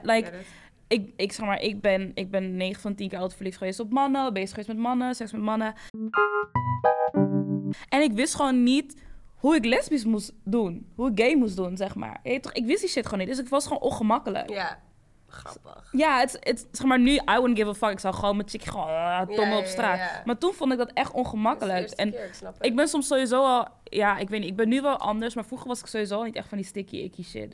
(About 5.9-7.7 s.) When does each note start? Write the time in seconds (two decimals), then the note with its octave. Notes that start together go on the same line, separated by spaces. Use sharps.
5.94 A3
6.14 G#4 G#5 C6 D#6 F6
6.55 G2 B2 B5
6.84 B4 D#5 G5 G#5
7.14 C#3 G3 D4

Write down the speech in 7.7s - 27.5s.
En ik wist gewoon niet hoe ik lesbisch moest doen, hoe ik gay moest doen, zeg maar. Toch, ik wist die shit gewoon niet, dus ik was gewoon ongemakkelijk. Ja, Ja. Grappig. het, het, zeg maar, nu, I wouldn't give a fuck. Ik zou gewoon met chickie gewoon uh, tommen Ja, op ja, straat. ja. Maar toen vond ik dat echt ongemakkelijk. En keer, ik ik ben soms sowieso al, ja, ik weet niet, ik ben nu wel anders, maar vroeger was ik sowieso al niet echt van die sticky icky shit,